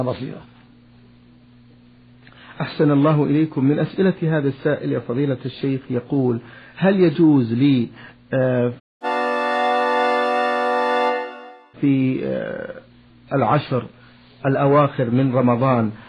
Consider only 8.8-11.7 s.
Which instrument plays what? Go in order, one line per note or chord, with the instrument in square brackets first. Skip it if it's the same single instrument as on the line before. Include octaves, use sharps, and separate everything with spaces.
[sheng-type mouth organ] B3 D4 F#4 F5 A5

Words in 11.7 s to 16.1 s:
في آه، العشر الأواخر من رمضان